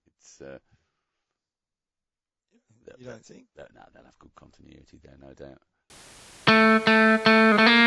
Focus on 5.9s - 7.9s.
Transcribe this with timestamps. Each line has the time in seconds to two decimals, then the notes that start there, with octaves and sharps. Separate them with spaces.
6.48 A3
6.87 A3
7.26 A3
7.52 G#3
7.58 A3
7.66 A#3